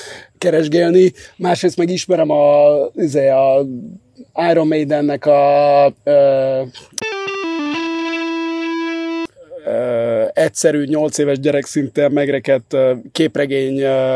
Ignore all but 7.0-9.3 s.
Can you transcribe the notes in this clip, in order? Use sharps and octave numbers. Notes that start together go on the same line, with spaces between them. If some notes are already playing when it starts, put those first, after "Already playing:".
A4
G4
G4
E4
D4
E4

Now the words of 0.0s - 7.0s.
keresgélni, másrészt meg ismerem a, izé, a Iron Maidennek a, a